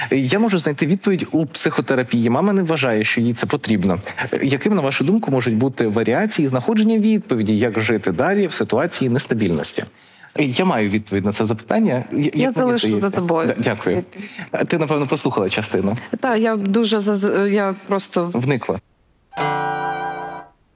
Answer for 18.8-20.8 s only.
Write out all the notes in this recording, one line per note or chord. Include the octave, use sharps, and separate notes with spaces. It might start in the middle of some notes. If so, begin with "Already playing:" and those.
F2 D3 G5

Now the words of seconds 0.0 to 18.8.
Я можу знайти відповідь у психотерапії. Мама не вважає, що їй це потрібно. Яким на вашу думку можуть бути варіації знаходження відповіді, як жити далі в ситуації нестабільності? Я маю відповідь на це запитання. Як я залишу за тобою. Дякую. Ти напевно послухала частину. Так, я дуже я просто вникла.